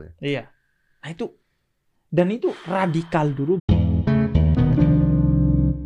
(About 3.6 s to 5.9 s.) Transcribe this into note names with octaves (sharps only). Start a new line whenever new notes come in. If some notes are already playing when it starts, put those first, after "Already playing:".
E2 G#2
C#3 A3
D#2
D#1 B2 D#3 B3
C2 D#3 F3 D4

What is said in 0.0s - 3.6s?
ya. Iya. Nah itu dan itu radikal dulu